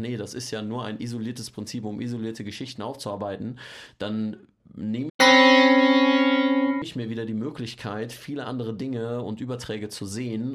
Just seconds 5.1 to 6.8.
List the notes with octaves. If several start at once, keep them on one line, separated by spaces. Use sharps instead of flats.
C4 C#4 B5 A#6 C7